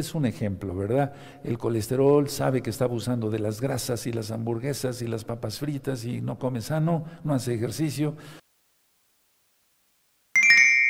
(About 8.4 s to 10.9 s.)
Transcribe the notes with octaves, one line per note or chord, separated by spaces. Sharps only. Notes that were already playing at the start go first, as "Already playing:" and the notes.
C7
D7
A#6
C#7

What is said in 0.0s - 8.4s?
Es un ejemplo, ¿verdad? El colesterol sabe que está abusando de las grasas y las hamburguesas y las papas fritas y no come sano, no hace ejercicio